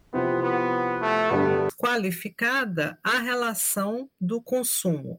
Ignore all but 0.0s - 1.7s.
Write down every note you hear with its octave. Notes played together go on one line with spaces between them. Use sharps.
C3 F3 B3 C4 E4
B3
A3
G2 D3 G3 B3 D4 A4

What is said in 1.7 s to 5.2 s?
qualificada a relação do consumo